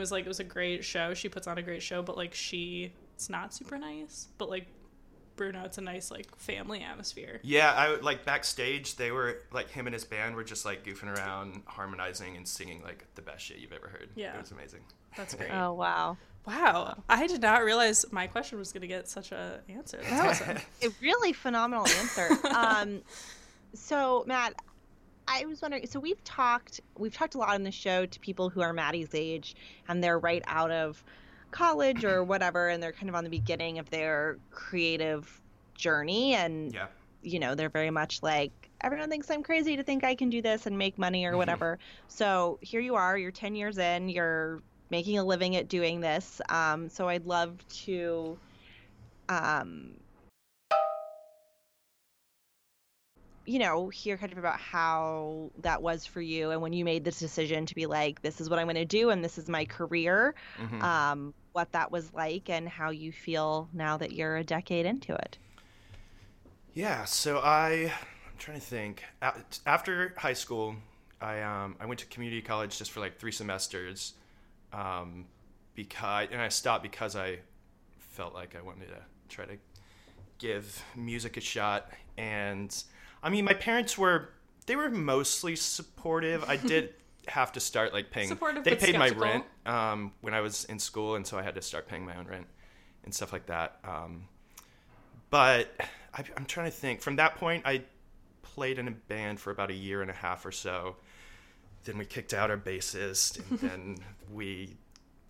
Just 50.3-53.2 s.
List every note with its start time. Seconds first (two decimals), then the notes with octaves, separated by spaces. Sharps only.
50.71 D#5 E5 G5 D#6 E6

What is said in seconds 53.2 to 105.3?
you know hear kind of about how that was for you and when you made this decision to be like this is what i'm going to do and this is my career Mhm. um, what that was like and how you feel now that you're a decade into it yeah. So I, I'm trying to think. After high school, I um I went to community college just for like three semesters, um, because and I stopped because I felt like I wanted to try to give music a shot. And I mean, my parents were they were mostly supportive. I did have to start like paying. Supportive, they paid my rent um, when I was in school, and so I had to start paying my own rent and stuff like that. Um, but I, I'm trying to think. From that point, I played in a band for about a year and a half or so. Then we kicked out our bassist, and then we